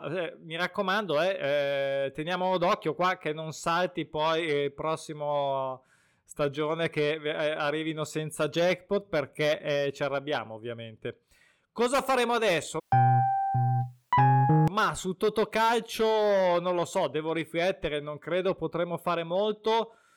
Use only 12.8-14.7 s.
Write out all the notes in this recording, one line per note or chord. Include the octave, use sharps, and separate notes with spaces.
B2 G5
B2
B5
C3 G#5
D#3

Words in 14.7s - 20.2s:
Ma su Totocalcio non lo so, devo riflettere, non credo potremo fare molto